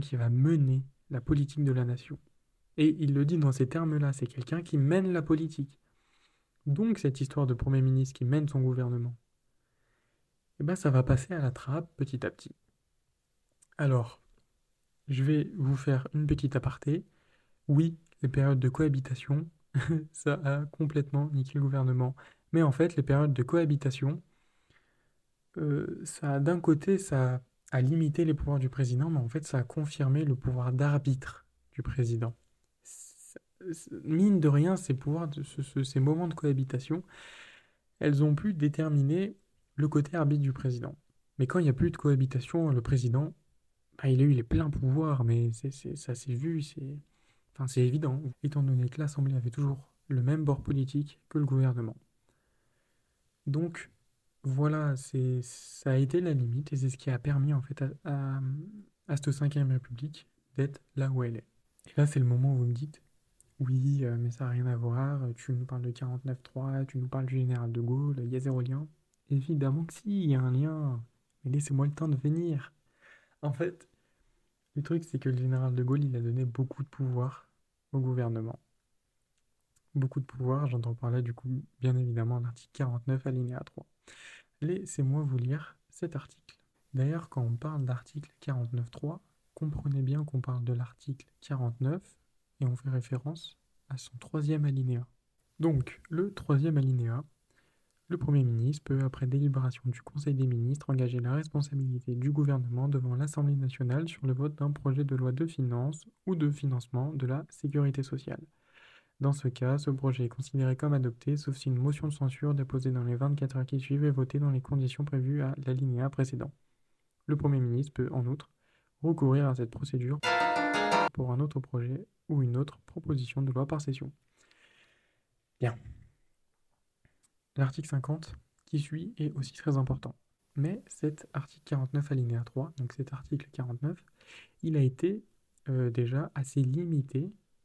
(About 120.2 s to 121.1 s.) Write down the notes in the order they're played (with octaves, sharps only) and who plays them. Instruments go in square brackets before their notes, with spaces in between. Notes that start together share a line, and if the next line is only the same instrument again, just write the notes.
[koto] A#3 E4 F4 A4 B4 F5
D#4
D4
G#3 A#3 G#4 F5
E3 G3 A3 D#4 F4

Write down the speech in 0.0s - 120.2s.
qui va mener la politique de la nation. Et il le dit dans ces termes-là, c'est quelqu'un qui mène la politique. Donc cette histoire de Premier ministre qui mène son gouvernement, eh ben ça va passer à la trappe petit à petit. Alors, je vais vous faire une petite aparté. Oui, les périodes de cohabitation, ça a complètement niqué le gouvernement. Mais en fait, les périodes de cohabitation, euh, ça, d'un côté, ça a limité les pouvoirs du président, mais en fait, ça a confirmé le pouvoir d'arbitre du président. Mine de rien, ces pouvoirs, ces moments de cohabitation, elles ont pu déterminer le côté arbitre du président. Mais quand il n'y a plus de cohabitation, le président, bah, il a eu les pleins pouvoirs, mais ça s'est vu, c'est, enfin, évident, étant donné que l'Assemblée avait toujours le même bord politique que le gouvernement. Donc, voilà, ça a été la limite et c'est ce qui a permis en fait à, cette cinquième République d'être là où elle est. Et là, c'est le moment où vous me dites, oui, euh, mais ça n'a rien à voir, tu nous parles de 49.3, tu nous parles du général de Gaulle, il y a zéro lien. Évidemment que si, il y a un lien, mais laissez-moi le temps de venir. En fait, le truc, c'est que le général de Gaulle, il a donné beaucoup de pouvoir au gouvernement. Beaucoup de pouvoir, j'entends par là du coup, bien évidemment, l'article 49, alinéa 3. Laissez-moi vous lire cet article. D'ailleurs, quand on parle d'article 49.3, comprenez bien qu'on parle de l'article 49 et on fait référence à son troisième alinéa. Donc, le troisième alinéa, le Premier ministre peut, après délibération du Conseil des ministres, engager la responsabilité du gouvernement devant l'Assemblée nationale sur le vote d'un projet de loi de finances ou de financement de la sécurité sociale. Dans ce cas, ce projet est considéré comme adopté, sauf si une motion de censure déposée dans les 24 heures qui suivent est votée dans les conditions prévues à l'alinéa précédent. Le Premier ministre peut, en outre, recourir à cette procédure